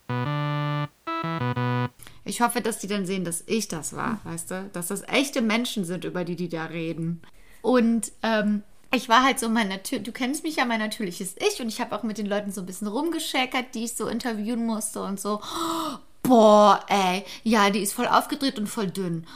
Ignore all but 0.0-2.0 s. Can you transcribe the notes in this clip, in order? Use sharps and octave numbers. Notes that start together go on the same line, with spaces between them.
B2
D3
E4
E3
B2
B2